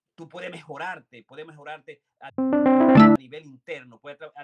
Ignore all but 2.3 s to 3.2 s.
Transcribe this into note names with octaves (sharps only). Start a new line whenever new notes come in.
C4
D4
C4
E4
C4
D3 A3 D4 E4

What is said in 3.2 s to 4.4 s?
nivel interno, puedes a,